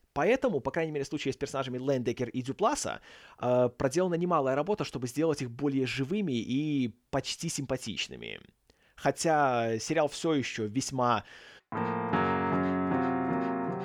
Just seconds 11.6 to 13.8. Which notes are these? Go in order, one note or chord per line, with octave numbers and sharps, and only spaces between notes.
A2 F3 A#3
F#2 C#3 F#3 A#3
F#2 C#3 F#3
C3 F#3 C4 F4
C3 F#3 A#3 F4
C3 F#3 C4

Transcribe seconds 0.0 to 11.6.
Поэтому, по крайней мере, в случае с персонажами Лендекер и Дюпласа, э, проделана немалая работа, чтобы сделать их более живыми и почти симпатичными. Хотя сериал все еще весьма